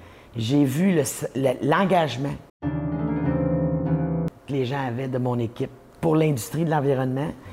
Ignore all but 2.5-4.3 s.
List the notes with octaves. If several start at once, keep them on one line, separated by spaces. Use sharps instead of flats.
D#2 C#3 E3 D4
G#3
A3
A#3
B3
D#2 C#3 E3 C4
D#2 C#3 E3 B3